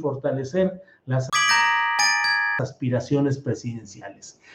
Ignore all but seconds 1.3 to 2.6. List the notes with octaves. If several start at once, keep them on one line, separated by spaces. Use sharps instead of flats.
D6 D#6 G#6 B6 D7 F#7
A#5 G6 A#6 D7
G#5 A6 D7
G#6